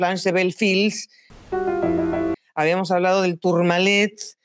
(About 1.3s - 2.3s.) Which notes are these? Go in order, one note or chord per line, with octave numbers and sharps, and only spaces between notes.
G3 F#4
F4
F2 E4
E4
G3 E4